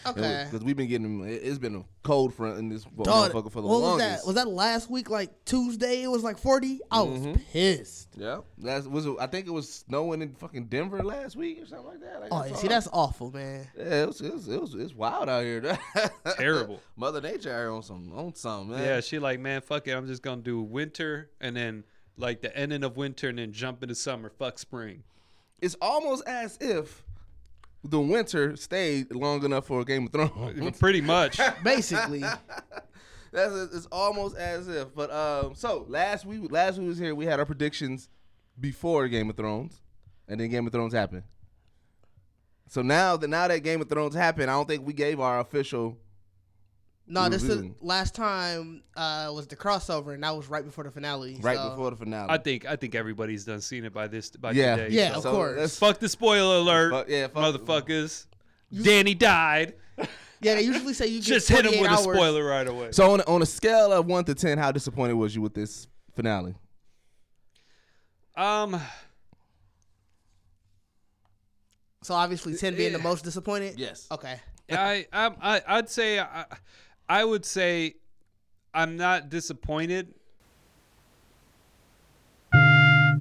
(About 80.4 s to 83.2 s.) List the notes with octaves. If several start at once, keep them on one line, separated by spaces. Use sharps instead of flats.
B2 D3 F5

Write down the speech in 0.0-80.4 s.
Okay. Because we've been getting it- it's been a cold front in this Dog, motherfucker for the what was that? Was that last week? Like Tuesday, it was like forty. I was Mm-hmm. pissed. yeah, that was I think it was snowing in fucking Denver last week or something like that. Like, Oh, I see, that's awful, man. yeah, it was, it was it was it's wild out here. Terrible. Mother Nature out here on some on some man. yeah. She like, man, fuck it. I'm just gonna do winter and then like the ending of winter and then jump into summer. Fuck spring. It's almost as if the winter stayed long enough for Game of Thrones. Pretty much. Basically, That's it's almost as if. But um, so last week, last we was here, we had our predictions before Game of Thrones, and then Game of Thrones happened. So now that now that Game of Thrones happened, I don't think we gave our official. No. This is last time uh, was the crossover, and that was right before the finale. Right so- before the finale. I think I think everybody's done seen it by this by yeah, today. Yeah, so. of So course. let's- Fuck the spoiler alert. Fuck- yeah, fuck- motherfuckers. Dany died. Yeah, they usually say you Just hit him with hours. a spoiler right away. So on on a scale of one to ten, how disappointed was you with this finale? Um, So obviously, ten being the most disappointed. Yes. Okay. I, I'm- I I'd say I, I would say I'm not disappointed